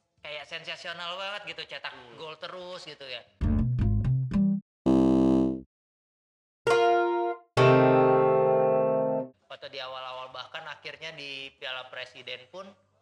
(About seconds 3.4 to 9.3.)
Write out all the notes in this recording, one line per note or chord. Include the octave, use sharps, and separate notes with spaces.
F#1 D2
B2
G#1 F4
C3
E3 G3
C2
F4 A#4
C3 D#3 A3 C4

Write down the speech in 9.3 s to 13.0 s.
Waktu di awal-awal bahkan akhirnya di Piala Presiden pun